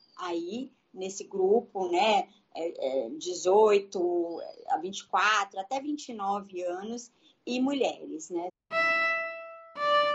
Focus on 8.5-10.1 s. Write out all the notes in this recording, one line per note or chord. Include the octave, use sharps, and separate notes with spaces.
E5
D5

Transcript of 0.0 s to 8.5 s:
aí nesse grupo, né? 18 é, a 24, até 29 anos, e mulheres, né?